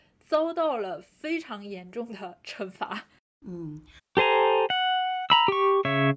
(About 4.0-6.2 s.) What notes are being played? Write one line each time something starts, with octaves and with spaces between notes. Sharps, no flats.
G4 A4 C5 G#5 A#5
F#5
A#5 B5 E6
G4 C#6
C#3 C#5 E5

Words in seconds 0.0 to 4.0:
遭到了非常严重的惩罚。嗯，